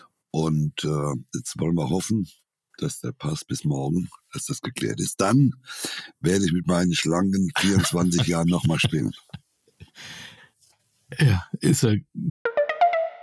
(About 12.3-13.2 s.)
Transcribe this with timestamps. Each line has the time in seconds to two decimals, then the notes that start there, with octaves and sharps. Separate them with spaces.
12.45 A#4
12.57 D5
12.69 D#5
12.81 F5
12.93 E5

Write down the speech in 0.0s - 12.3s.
Und äh, jetzt wollen wir hoffen, dass der Pass bis morgen, dass das geklärt ist. Dann werde ich mit meinen schlanken 24 Jahren nochmal spielen. Ja, ist ja